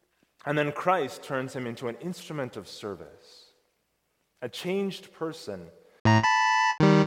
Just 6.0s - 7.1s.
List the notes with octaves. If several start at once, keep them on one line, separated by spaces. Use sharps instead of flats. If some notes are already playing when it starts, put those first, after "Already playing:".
A2 A#5
A5 B5
D#3 G3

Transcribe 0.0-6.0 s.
And then Christ turns him into an instrument of service, a changed person